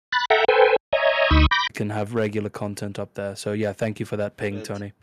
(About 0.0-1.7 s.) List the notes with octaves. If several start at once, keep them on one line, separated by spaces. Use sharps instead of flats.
B5 F#6 A6
A4 E5 F#5 G5 A#5
A4 B4 C5 G5 G#5
C#5 D#5 E5 G#5 A#5
D2 D#4 B5 C#6 D#6 E6
B5 D6 G6 A#6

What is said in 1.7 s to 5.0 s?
can have regular content up there. So yeah, thank you for that ping, but Tony.